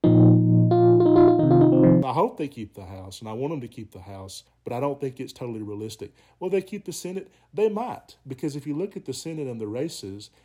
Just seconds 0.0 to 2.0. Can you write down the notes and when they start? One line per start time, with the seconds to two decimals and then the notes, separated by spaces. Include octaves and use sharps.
0.04 A#2 F3 D#4
0.71 F4
1.00 F4
1.06 D#4
1.16 F4
1.28 F4
1.39 D#3 D#4
1.43 C3
1.51 F4
1.61 D#4
1.72 C4
1.84 F3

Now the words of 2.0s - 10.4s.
I hope they keep the House, and I want them to keep keep the House, but I don't think it's totally realistic. Will they keep the Senate? They might, because if you look at the Senate and the races,